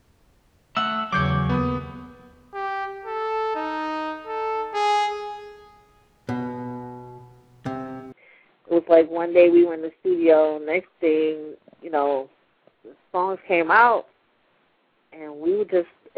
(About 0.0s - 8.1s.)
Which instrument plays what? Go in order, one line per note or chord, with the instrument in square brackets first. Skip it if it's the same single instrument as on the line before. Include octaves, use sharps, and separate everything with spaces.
[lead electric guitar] A3 F#5 [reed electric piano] E6
[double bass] E2 C#3 [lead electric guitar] F#3 C#5 [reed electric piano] D6 G6
[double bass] D#2 [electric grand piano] B3 B5 D#6
[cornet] G4
A4
D#4
A4
G#4
[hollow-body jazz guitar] B2
C3